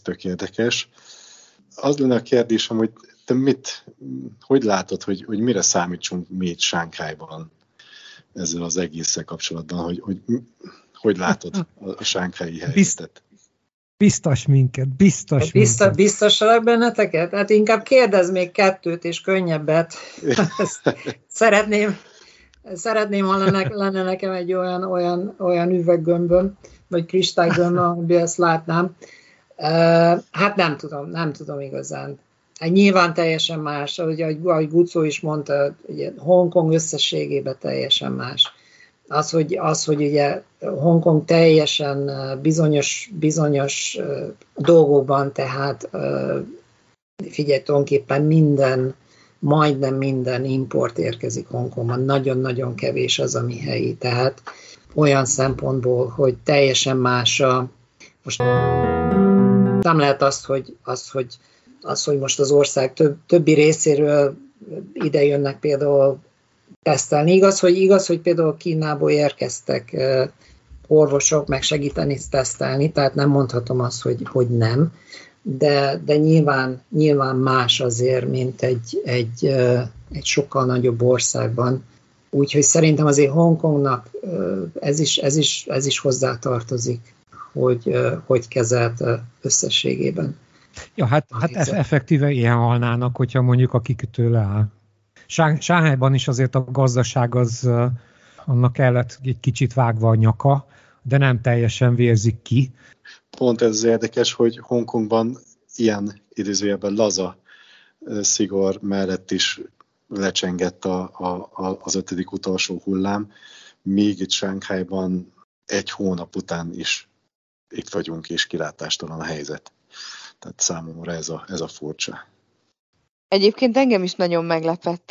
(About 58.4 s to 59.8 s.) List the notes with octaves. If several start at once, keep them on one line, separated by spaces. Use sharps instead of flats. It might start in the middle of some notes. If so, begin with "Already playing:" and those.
Already playing: B2 B3
E2
A#3
G3
B2
G3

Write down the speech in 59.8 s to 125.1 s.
nem lehet azt, hogy, azt, hogy az, hogy most az ország több, többi részéről ide jönnek például tesztelni. Igaz, hogy igaz, hogy például Kínából érkeztek orvosok meg segíteni tesztelni, tehát nem mondhatom azt, hogy, hogy nem, de, de nyilván, nyilván más azért, mint egy, egy, egy sokkal nagyobb országban. Úgyhogy szerintem azért Hongkongnak ez is, ez is, ez is hozzátartozik, hogy hogy kezelt összességében. Ja, hát, hát effektíve ilyen halnának, hogyha mondjuk a kikötő leáll. Sáhályban is azért a gazdaság az annak kellett egy kicsit vágva a nyaka, de nem teljesen vérzik ki. Pont ez érdekes, hogy Hongkongban ilyen idézőjelben laza szigor mellett is lecsengett a, a, az ötödik utolsó hullám, míg itt Sánkhájban egy hónap után is itt vagyunk, és kilátástalan a helyzet. Tehát számomra ez a, ez a furcsa. Egyébként engem is nagyon meglepett